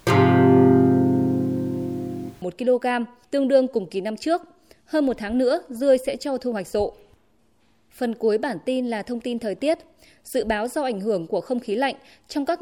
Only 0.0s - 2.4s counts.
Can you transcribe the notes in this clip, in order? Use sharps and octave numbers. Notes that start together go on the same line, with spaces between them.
G#2 C3 F3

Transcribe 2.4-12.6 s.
1 kg, tương đương cùng kỳ năm trước. Hơn một tháng nữa, dươi sẽ cho thu hoạch rộ. Phần cuối bản tin là thông tin thời tiết. Dự báo do ảnh hưởng của không khí lạnh, trong các